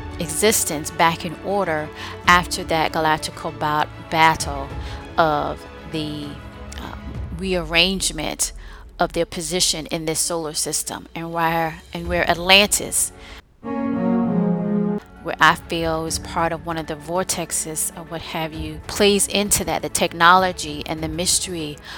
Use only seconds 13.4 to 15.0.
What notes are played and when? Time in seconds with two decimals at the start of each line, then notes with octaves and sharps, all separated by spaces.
13.64 A#3 C#4
13.95 F#3 A#3
14.27 F3 G#3
14.57 F3 G#3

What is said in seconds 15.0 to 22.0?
where I feel is part of one of the vortexes or what have you, plays into that the technology and the mystery